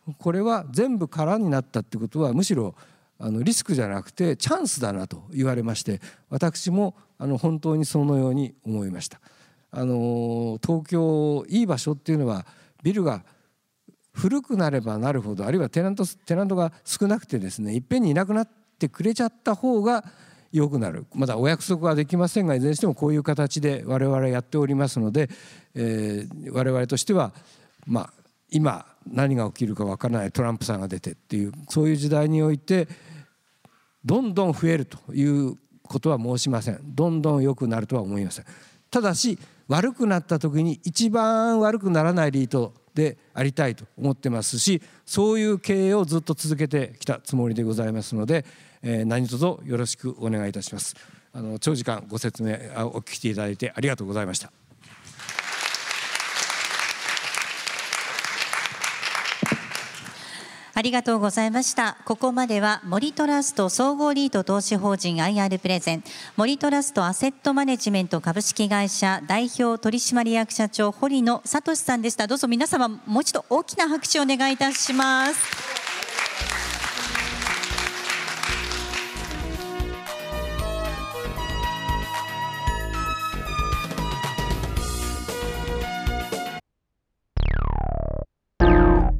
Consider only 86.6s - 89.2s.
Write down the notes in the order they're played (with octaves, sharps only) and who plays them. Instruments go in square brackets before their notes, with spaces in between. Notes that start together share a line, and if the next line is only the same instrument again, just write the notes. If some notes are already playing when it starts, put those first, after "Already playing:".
[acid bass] D1
[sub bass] E1 [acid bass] B1 [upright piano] F#2 F3 D#4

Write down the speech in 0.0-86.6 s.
これは全部空になったってことはむしろあのリスクじゃなくてチャンスだなと言われまして私もあの本当にそのように思いました。あの東京いい場所っていうのはビルが古くなればなるほどあるいはテナントテナントが少なくてですねいっぺんにいなくなってくれちゃった方が良くなる。まだお約束はできませんがいずれにしてもこういう形で我々やっておりますので、えー、我々としてはまあ今何が起きるかわからないトランプさんが出てっていうそういう時代においてどんどん増えるということは申しません。どんどん良くなるとは思いません。ただし悪くなった時に一番悪くならないリートでありたいと思ってますしそういう経営をずっと続けてきたつもりでございますので、えー、何卒よろしくお願いいたします。あの長時間ご説明お聞きいただいてありがとうございました。ありがとうございました。ここまでは森トラスト総合リート投資法人 IR プレゼン、森トラストアセットマネジメント株式会社代表取締役社長堀野聡さんでした。どうぞ皆様もう一度大きな拍手をお願いいたします。